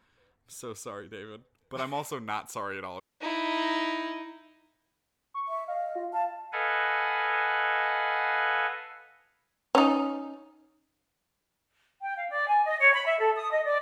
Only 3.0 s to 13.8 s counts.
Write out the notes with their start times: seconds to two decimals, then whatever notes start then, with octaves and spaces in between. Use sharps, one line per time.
3.21 D#4 E4
5.34 C#6
5.48 E5
5.68 D#5 F5
5.96 F4
6.13 F5 A5
6.53 A4 B4 D#5 F5 F#5 G#5
9.75 C#4 D#4
12.02 G5
12.16 F5
12.30 D5
12.48 G#5
12.65 D#5
12.80 C#5
12.94 B5
13.05 E5
13.19 A4
13.37 D#6
13.52 D#5
13.65 D5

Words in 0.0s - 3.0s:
I'm so sorry, David. But I'm also not sorry at all.